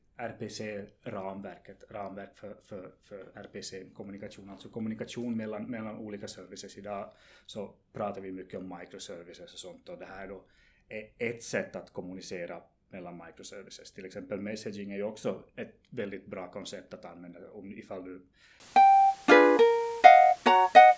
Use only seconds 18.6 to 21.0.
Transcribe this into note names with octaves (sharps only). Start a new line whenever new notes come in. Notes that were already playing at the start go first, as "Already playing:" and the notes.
G5
D4 F4 G#4 B4
A#4
D#5 F5 F#5
F#4 C#5 F#5 A#5
D#5 F#5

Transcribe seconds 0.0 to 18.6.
RPC-ramverk, ett ramverk för, för, för RPC-kommunikation, alltså kommunikation mellan, mellan olika services. Idag så pratar vi mycket om microservices och sånt och det här då är ett sätt att kommunicera mellan microservices. Till exempel messaging är ju också ett väldigt bra koncept att använda om ifall du